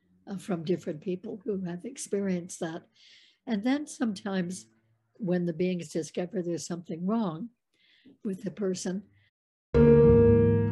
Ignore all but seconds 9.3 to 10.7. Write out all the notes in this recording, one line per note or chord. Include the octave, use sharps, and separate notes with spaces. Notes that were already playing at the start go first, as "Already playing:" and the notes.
D2 A#3
G#2 E3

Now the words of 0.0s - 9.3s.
uh, from different people who have experienced that. And then sometimes when the beings discover there's something wrong with the person,